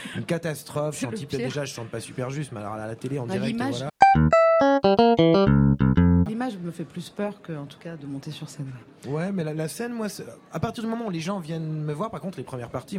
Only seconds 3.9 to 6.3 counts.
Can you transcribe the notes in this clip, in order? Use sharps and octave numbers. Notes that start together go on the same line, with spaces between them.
G5
D#2
E5
C#4
G3
A#3
E3
G3
C#2
C2
F2